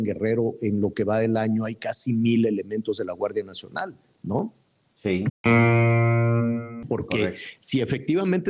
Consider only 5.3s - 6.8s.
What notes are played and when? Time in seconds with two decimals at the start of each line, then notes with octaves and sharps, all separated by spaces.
5.46 A#2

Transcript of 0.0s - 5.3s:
en Guerrero, en lo que va del año, hay casi mil elementos de la Guardia Nacional, ¿no? Sí.